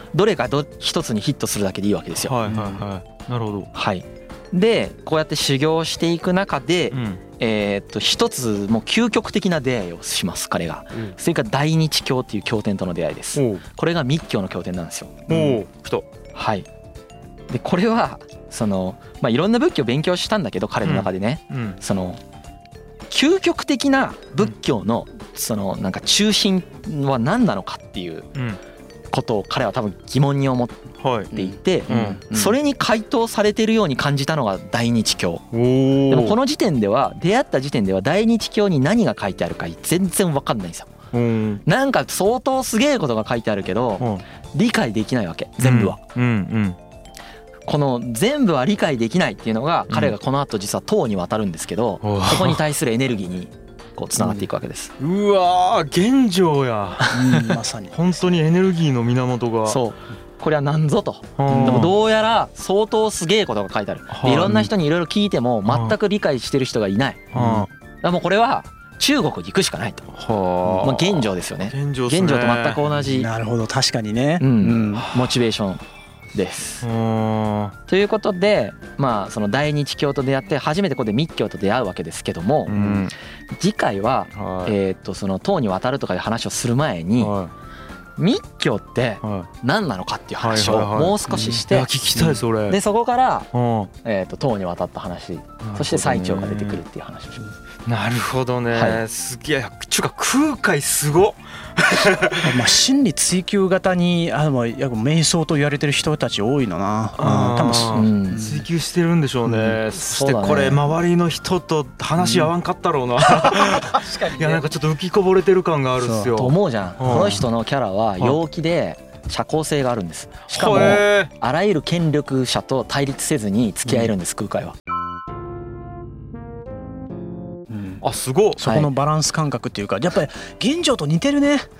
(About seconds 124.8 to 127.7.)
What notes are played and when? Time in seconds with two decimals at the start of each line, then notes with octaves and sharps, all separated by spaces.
124.87 F2 C6 E6 F#6 D7
125.27 G#1 C#2 A2 F4
126.33 A#3
126.66 A1 E2 G#2 C4
127.10 B1 A2 C#3 F3